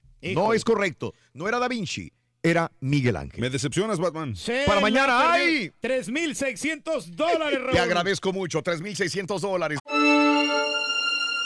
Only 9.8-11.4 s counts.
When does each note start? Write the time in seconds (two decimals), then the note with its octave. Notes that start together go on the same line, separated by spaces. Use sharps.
9.90 D4 A4 E6
10.37 F6